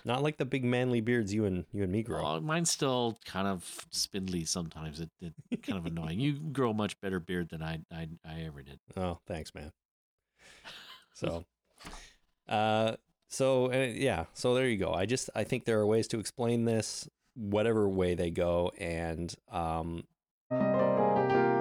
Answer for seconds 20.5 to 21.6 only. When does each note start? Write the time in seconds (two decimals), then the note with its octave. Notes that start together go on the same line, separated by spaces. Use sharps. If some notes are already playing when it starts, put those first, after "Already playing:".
Already playing: C3 D#5
20.60 G3 D#5
20.74 C5
20.79 A#3 D5
20.97 A#3 G#4
21.15 C3 G4
21.30 G4
21.34 A#3 F4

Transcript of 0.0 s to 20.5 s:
Not like the big manly beards you and you and me grow. Oh, mine's still kind of spindly sometimes. It, it kind of annoying. You grow a much better beard than I I, I ever did. Oh, thanks, man. So, uh, so uh, yeah, so there you go. I just I think there are ways to explain this, whatever way they go, and um,